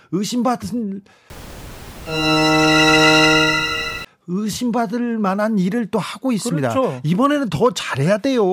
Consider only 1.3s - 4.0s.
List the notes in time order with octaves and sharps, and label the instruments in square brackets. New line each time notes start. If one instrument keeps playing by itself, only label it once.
[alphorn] D#3 [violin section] E6 F6 B6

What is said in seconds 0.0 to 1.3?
의심받은